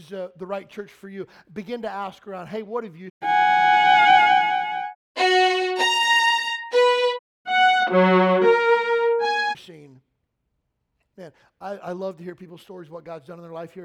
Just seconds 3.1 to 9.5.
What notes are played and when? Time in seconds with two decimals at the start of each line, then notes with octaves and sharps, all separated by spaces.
3.25 F#5 G#5
5.16 F#4
5.78 A#5
6.72 B4
7.49 F#5
7.90 F#3
8.45 A#4
9.20 G#5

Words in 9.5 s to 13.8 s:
seen? Man, I, I, love to hear people's stories, what God's done in their life here